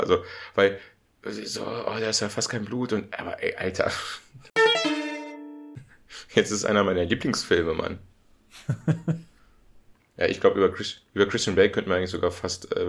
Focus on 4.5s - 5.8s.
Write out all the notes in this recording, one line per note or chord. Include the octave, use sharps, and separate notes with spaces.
A4
A#4
E5
D4